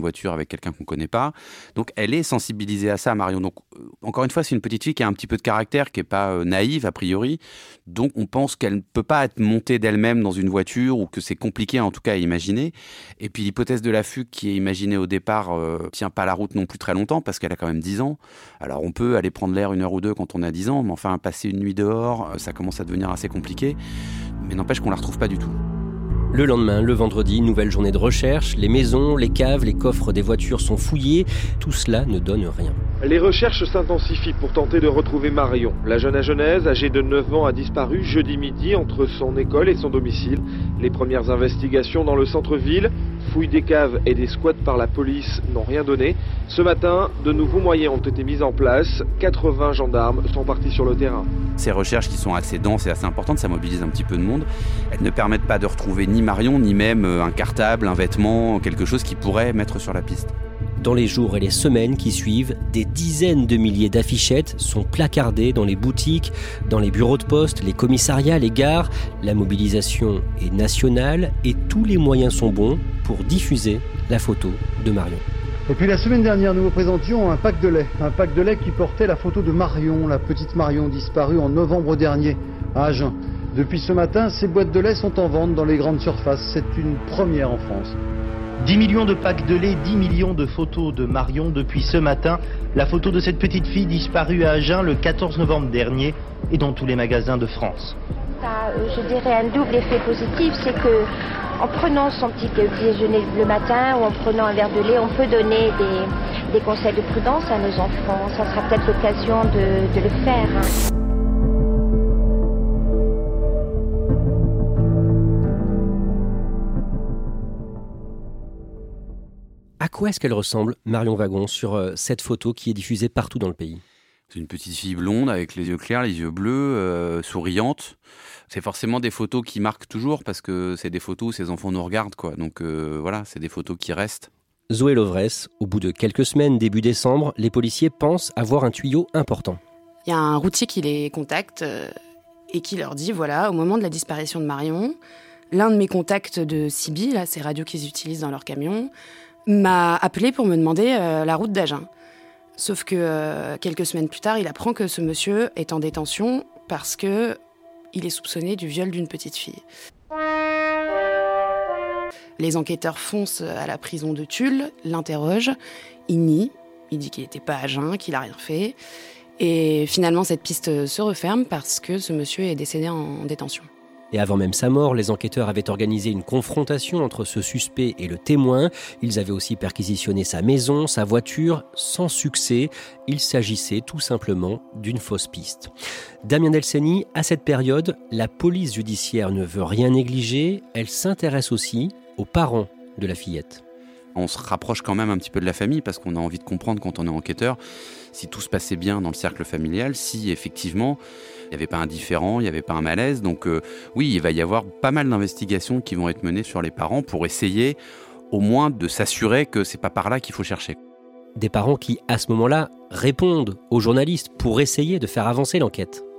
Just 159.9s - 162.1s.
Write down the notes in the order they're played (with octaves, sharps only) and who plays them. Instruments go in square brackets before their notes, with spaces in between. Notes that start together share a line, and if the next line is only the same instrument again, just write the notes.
[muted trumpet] D#4
[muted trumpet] G4 [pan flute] D5
[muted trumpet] F4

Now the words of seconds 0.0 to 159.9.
voiture avec quelqu'un qu'on connaît pas. Donc, elle est sensibilisée à ça, Marion. Donc, euh, encore une fois, c'est une petite fille qui a un petit peu de caractère, qui est pas naïve a priori. Donc, on pense qu'elle ne peut pas être montée d'elle-même dans une voiture ou que c'est compliqué en tout cas à imaginer. Et puis, l'hypothèse de la fugue qui est imaginée au départ euh, tient pas la route non plus très longtemps parce qu'elle a quand même 10 ans. Alors on peut aller prendre l'air une heure ou deux quand on a 10 ans, mais enfin passer une nuit dehors, euh, ça commence à devenir assez compliqué. Mais n'empêche qu'on la retrouve pas du tout. Le lendemain, le vendredi, nouvelle journée de recherche. Les maisons, les caves, les coffres des voitures sont fouillés. Tout cela ne donne rien. Les recherches s'intensifient pour tenter de retrouver Marion. La jeune agenaise, âgée de 9 ans, a disparu jeudi midi entre son école et son domicile. Les premières investigations dans le centre-ville, fouilles des caves et des squats par la police n'ont rien donné. Ce matin, de nouveaux moyens ont été mis en place. 80 gendarmes sont partis sur le terrain. Ces recherches qui sont assez denses et assez importantes, ça mobilise un petit peu de monde. Elles ne permettent pas de retrouver ni Marion, ni même euh, un cartable, un vêtement, quelque chose qui pourrait mettre sur la piste. Dans les jours et les semaines qui suivent, des dizaines de milliers d'affichettes sont placardées dans les boutiques, dans les bureaux de poste, les commissariats, les gares. La mobilisation est nationale et tous les moyens sont bons pour diffuser la photo de Marion. Et puis la semaine dernière, nous vous présentions un pack de lait. Un pack de lait qui portait la photo de Marion, la petite Marion disparue en novembre dernier à Agen. Depuis ce matin, ces boîtes de lait sont en vente dans les grandes surfaces. C'est une première en France. 10 millions de packs de lait, 10 millions de photos de Marion depuis ce matin. La photo de cette petite fille disparue à Agen le 14 novembre dernier et dans tous les magasins de France. Ça, euh, je dirais un double effet positif, c'est que en prenant son petit déjeuner le matin ou en prenant un verre de lait, on peut donner des, conseils de prudence à nos enfants. Ça sera peut-être l'occasion de, de, le faire. Quoi est-ce qu'elle ressemble, Marion Wagon, sur euh, cette photo qui est diffusée partout dans le pays? C'est une petite fille blonde avec les yeux clairs, les yeux bleus, euh, souriante. C'est forcément des photos qui marquent toujours parce que c'est des photos où ces enfants nous regardent, quoi. Donc euh, voilà, c'est des photos qui restent. Zoé Lovresse, au bout de quelques semaines, début décembre, les policiers pensent avoir un tuyau important. Il y a un routier qui les contacte et qui leur dit voilà, au moment de la disparition de Marion, l'un de mes contacts de Sibi, là, ces radios qu'ils utilisent dans leur camion, m'a appelé pour me demander la route d'Agen. Sauf que euh, quelques semaines plus tard, il apprend que ce monsieur est en détention parce que il est soupçonné du viol d'une petite fille.